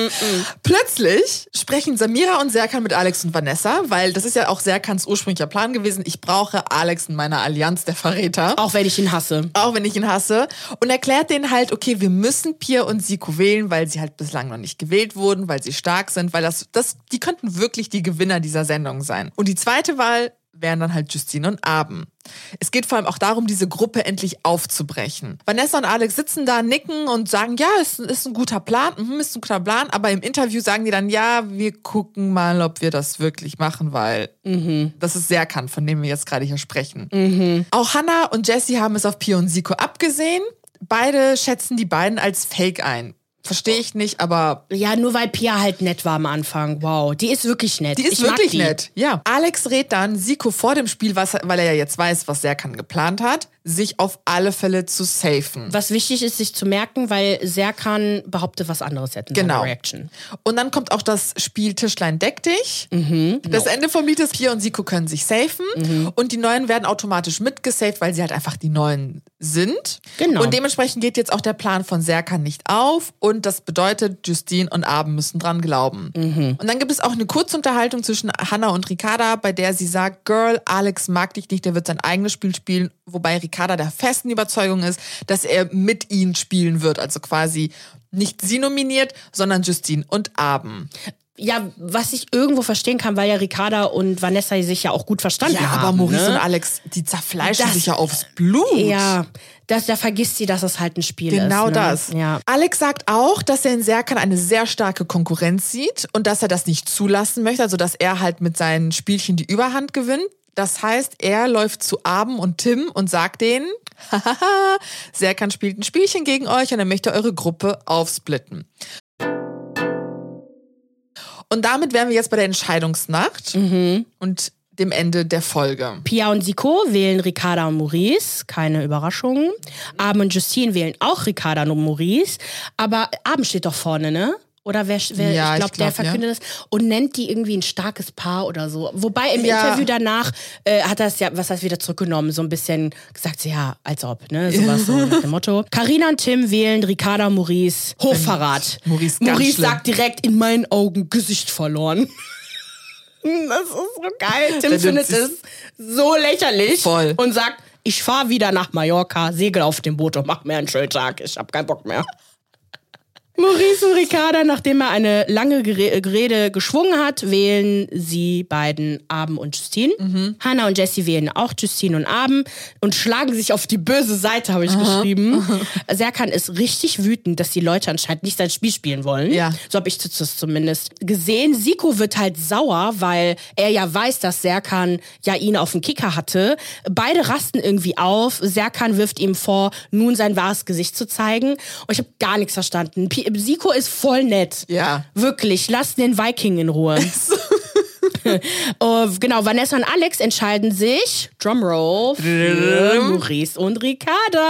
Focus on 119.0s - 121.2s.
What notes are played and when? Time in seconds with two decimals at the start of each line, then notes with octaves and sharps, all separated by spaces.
119.20 C3 F3 B3 D4
119.76 C3 F3 B3 D4 A5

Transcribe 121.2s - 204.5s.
Und damit wären wir jetzt bei der Entscheidungsnacht und dem Ende der Folge. Pia und Siko wählen Ricarda und Maurice, keine Überraschung. Abend und Justine wählen auch Ricarda und Maurice. Aber Abend steht doch vorne, ne? Oder wer, wer Ja, ich glaube, der glaub, ja. verkündet das und nennt die irgendwie ein starkes Paar oder so. Wobei im Ja. Interview danach äh, hat er es ja, was heißt wieder zurückgenommen, so ein bisschen gesagt, ja, als ob, ne? Sowas so nach dem Motto. Carina und Tim wählen Ricarda Maurice. Hochverrat. Maurice Maurice sagt direkt in meinen Augen Gesicht verloren. Das ist so geil. Tim Der findet es so lächerlich Voll. und sagt, ich fahre wieder nach Mallorca, segel auf dem Boot und mach mir einen schönen Tag. Ich hab keinen Bock mehr. Maurice und Ricarda, nachdem er eine lange Rede geschwungen hat, wählen sie beiden Abend und Justine. Mhm. Hannah und Jessie wählen auch Justine und Abend und schlagen sich auf die böse Seite, habe ich geschrieben. Serkan ist richtig wütend, dass die Leute anscheinend nicht sein Spiel spielen wollen. Ja. So habe ich das zumindest gesehen. Siko wird halt sauer, weil er ja weiß, dass Serkan ja ihn auf den Kicker hatte. Beide rasten irgendwie auf. Serkan wirft ihm vor, nun sein wahres Gesicht zu zeigen. Und ich habe gar nichts verstanden. Siko ist voll nett. Ja. Wirklich, lass den Viking in Ruhe. Oh, genau, Vanessa und Alex entscheiden sich, Drumroll, für Maurice und Ricarda.